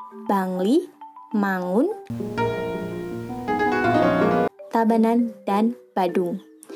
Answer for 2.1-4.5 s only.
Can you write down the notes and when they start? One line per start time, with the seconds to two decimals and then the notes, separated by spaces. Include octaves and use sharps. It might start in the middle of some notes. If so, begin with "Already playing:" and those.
Already playing: A#2
2.20 G#3
2.37 A#1 A#4
2.56 F3
2.74 G#3
2.92 F4
3.11 A#2
3.29 B3
3.48 G#2 G#4
3.59 G#4
3.66 B3
3.72 F#4
3.84 A#1 F4
3.94 D#4
4.02 F3 C#4
4.21 G#3 A#3
4.31 B3